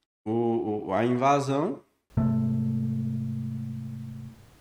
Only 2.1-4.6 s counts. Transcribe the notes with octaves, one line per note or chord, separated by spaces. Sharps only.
G#2 C3 A3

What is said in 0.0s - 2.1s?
o, o, a invasão